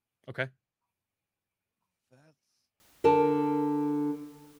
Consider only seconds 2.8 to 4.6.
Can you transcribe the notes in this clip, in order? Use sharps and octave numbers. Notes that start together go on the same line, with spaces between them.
D3 A#4 A5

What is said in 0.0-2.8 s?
Okay. That's